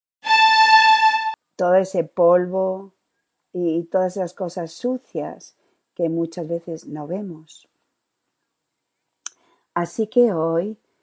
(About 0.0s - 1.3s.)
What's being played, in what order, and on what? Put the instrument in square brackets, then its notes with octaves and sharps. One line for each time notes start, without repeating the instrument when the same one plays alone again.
[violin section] A5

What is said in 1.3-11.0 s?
todo ese polvo y todas esas cosas sucias que muchas veces no vemos. Así que hoy